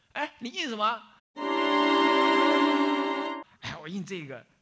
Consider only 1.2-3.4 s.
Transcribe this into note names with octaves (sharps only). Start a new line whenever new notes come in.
C#4 D4 E4 G4 A#5 C6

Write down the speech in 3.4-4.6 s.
哎，我印这个，